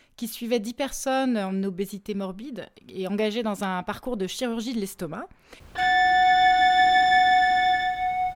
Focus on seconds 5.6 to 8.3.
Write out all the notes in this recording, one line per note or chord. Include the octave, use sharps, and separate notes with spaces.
F#5 A6